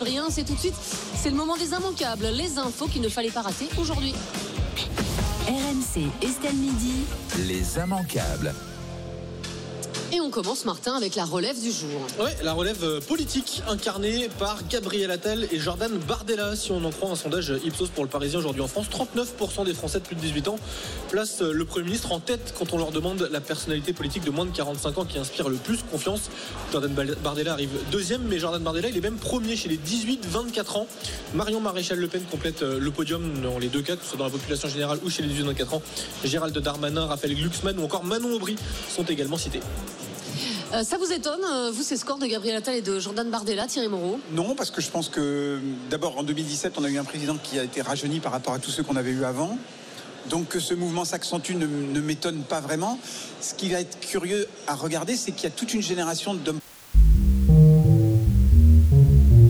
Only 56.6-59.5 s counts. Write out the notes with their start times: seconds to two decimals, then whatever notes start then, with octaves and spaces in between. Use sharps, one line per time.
56.94 G#1
57.14 C2
57.49 D#3
57.84 A2
58.26 C2
58.52 D#2
58.92 C#3
59.08 C#2
59.31 A#2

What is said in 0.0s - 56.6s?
Brien. C'est tout de suite, c'est le moment des immanquables, les infos qu'il ne fallait pas rater aujourd'hui. RMC Estelle Midi. Les immanquables. On commence Martin avec la relève du jour. Ouais, la relève euh, politique incarnée par Gabriel Attal et Jordan Bardella. Si on en croit un sondage Ipsos pour le Parisien aujourd'hui en France, 39% des Français de plus de 18 ans placent euh, le Premier ministre en tête quand on leur demande la personnalité politique de moins de 45 ans qui inspire le plus confiance. Jordan Bardella arrive deuxième, mais Jordan Bardella, il est même premier chez les 18-24 ans. Marion Maréchal Le Pen complète euh, le podium dans les deux cas, que ce soit dans la population générale ou chez les 18-24 ans. Gérald Darmanin, Raphaël Glucksmann ou encore Manon Aubry sont également cités. Euh, ça vous étonne, euh, vous, ces scores de Gabriel Attal et de Jordan Bardella, Thierry Moreau? Non, parce que je pense que d'abord en 2017, on a eu un président qui a été rajeuni par rapport à tous ceux qu'on avait eu avant. Donc que ce mouvement s'accentue ne, ne m'étonne pas vraiment. Ce qui va être curieux à regarder, c'est qu'il y a toute une génération d'hommes